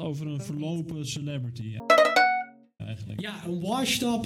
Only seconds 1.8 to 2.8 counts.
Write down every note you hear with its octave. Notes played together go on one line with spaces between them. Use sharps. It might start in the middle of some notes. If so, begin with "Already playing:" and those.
Already playing: C#3 A#3
E5
D#5
E5
F#5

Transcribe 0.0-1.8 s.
over een verlopen celebrity